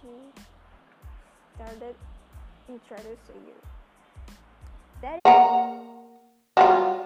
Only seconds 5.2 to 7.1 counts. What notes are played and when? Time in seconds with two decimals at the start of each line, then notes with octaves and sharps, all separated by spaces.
5.25 A#3 F#5 A#5
6.57 F#3 G3 F4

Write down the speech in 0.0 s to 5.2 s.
to start it introduce you. That